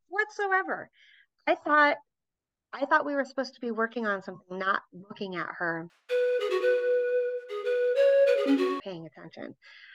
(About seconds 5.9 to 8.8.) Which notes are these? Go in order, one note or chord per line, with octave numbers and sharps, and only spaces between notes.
B4
G#4
F#4
B4
G#4
B4
C#5
B4
G#4
C#4
F#4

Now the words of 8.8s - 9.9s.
paying attention.